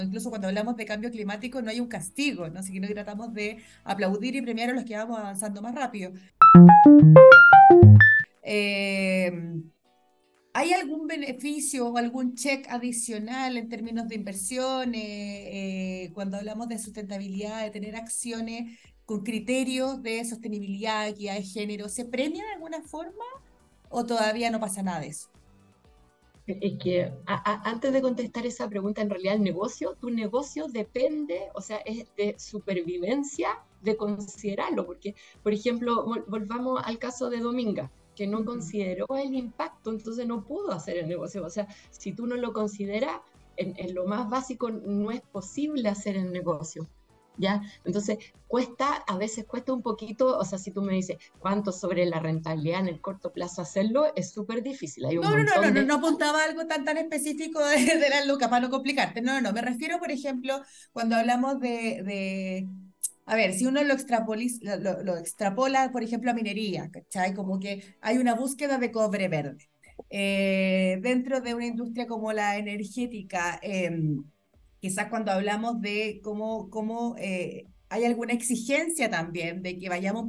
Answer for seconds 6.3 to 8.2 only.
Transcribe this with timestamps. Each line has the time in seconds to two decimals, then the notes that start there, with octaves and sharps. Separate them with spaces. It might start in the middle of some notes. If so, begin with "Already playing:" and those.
6.42 E6
6.55 F3
6.69 G#5
6.86 D4
7.02 D#3
7.16 C5
7.32 F6
7.53 G5
7.70 F4
7.83 G#2
8.01 A6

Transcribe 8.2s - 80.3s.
Eh, ¿Hay algún beneficio o algún check adicional en términos de inversiones eh, cuando hablamos de sustentabilidad, de tener acciones con criterios de sostenibilidad, equidad de género? ¿Se premia de alguna forma o todavía no pasa nada de eso? Es que a, a, antes de contestar esa pregunta, en realidad el negocio, tu negocio depende, o sea, es de supervivencia, de considerarlo, porque, por ejemplo, volvamos al caso de Dominga, que no consideró el impacto, entonces no pudo hacer el negocio. O sea, si tú no lo consideras, en, en lo más básico no es posible hacer el negocio. ¿Ya? Entonces, cuesta, a veces cuesta un poquito, o sea, si tú me dices cuánto sobre la rentabilidad en el corto plazo hacerlo, es súper difícil. Hay un no, no, no, no, de... no, apuntaba a algo tan, tan específico de, de las lucas, para no complicarte. No, no, no, me refiero, por ejemplo, cuando hablamos de, de a ver, si uno lo, lo, lo, extrapola, por ejemplo, a minería, ¿cachai? Como que hay una búsqueda de cobre verde. Eh, dentro de una industria como la energética, eh, quizás cuando hablamos de cómo, cómo eh, hay alguna exigencia también de que vayamos un